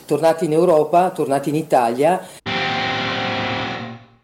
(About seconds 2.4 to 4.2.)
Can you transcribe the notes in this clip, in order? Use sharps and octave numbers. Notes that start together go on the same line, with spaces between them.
A#2 F#3 C4 G4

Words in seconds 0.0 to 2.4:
Tornati in Europa, tornati in Italia,